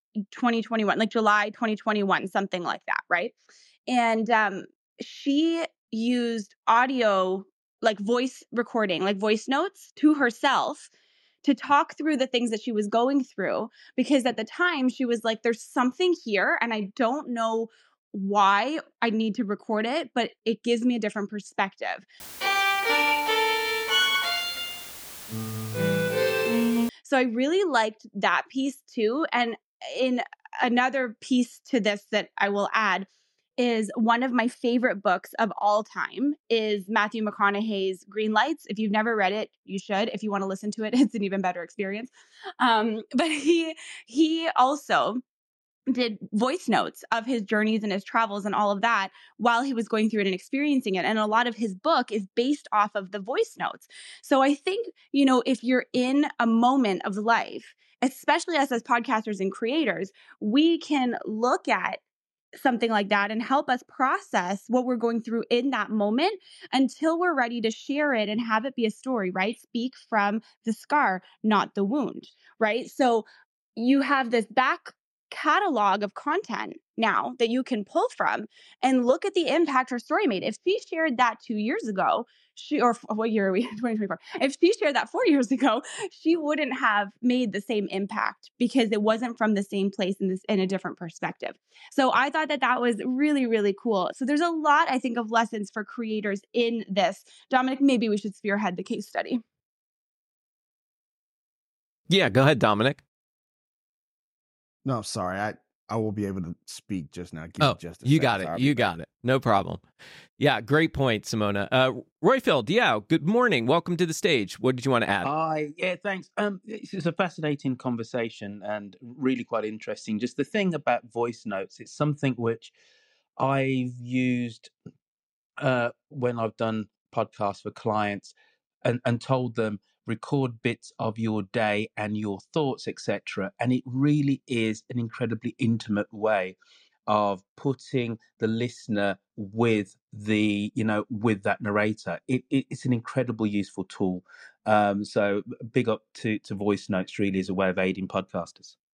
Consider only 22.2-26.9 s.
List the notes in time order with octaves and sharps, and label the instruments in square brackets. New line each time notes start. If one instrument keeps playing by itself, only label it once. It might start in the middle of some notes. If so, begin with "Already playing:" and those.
[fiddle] G4
D4 A#4
A4 A#4
C#6 F#6
F5
[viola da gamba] A2
E3 G3 B4
G4 A4 C5
A#3